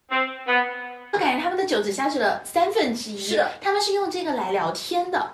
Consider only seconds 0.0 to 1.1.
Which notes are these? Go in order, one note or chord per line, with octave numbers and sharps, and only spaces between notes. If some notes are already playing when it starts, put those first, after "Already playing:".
C4
B3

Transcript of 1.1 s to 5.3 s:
就感觉他们的酒只下去了三分之一。是的，他们是用这个来聊天的。